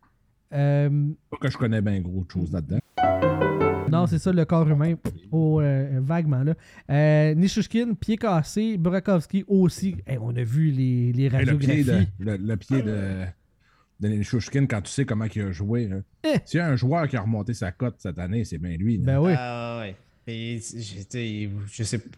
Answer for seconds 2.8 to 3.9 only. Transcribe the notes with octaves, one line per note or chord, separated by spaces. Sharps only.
F#5
F#2 E5
D#3 C5
G3 B4
F#2 A4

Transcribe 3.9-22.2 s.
non, mais- c'est ça, le corps humain. Oh, euh, vaguement, là. Euh, Nishushkin, pied cassé. Burakovsky aussi. Hey, on a vu les, les le radiographies. pied de, le, le pied de, de Nishushkin, quand tu sais comment il a joué. là. Eh. S'il y a un joueur qui a remonté sa cote cette année, c'est bien lui. là. Ben oui. Ah ouais. Et je sais,